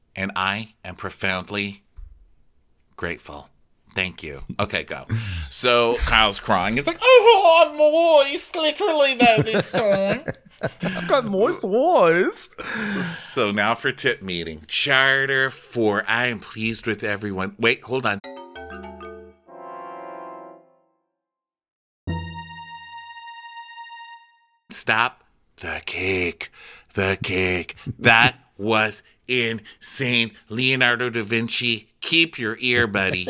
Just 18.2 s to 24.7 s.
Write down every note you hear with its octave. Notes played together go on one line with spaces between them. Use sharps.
C4 G4 C#5 F#5
F4 A#5
D#2 A4 E5 G5
G3 F4 F#4 F#6
E5 G#5 A5
F4 A4 E5
E3 F#3 C4 C#4 E4 F4
F2 E3 A#5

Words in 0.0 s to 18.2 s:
And I am profoundly grateful. Thank you. Okay, go. So Kyle's crying. He's like, oh, I'm moist, literally, though, this time. I've got moist voice. So now for tip meeting. Charter four. I am pleased with everyone. Wait, hold on.